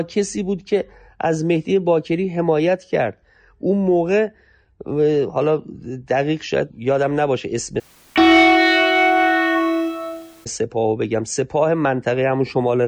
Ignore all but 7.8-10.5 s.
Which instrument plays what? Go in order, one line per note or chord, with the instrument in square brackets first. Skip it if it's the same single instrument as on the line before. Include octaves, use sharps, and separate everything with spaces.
[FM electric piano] E4 [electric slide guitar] F#4 [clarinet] E5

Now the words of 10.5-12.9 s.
سپاه بگم. سپاه منطقه همون شمال